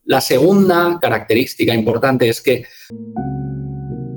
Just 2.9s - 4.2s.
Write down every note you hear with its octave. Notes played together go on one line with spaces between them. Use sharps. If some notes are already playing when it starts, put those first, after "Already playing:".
Already playing: A2 A#3
C#2 C#3 F#3 C4 F#5
C3 D#3 F#3 A#3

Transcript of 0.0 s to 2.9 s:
La segunda característica importante es que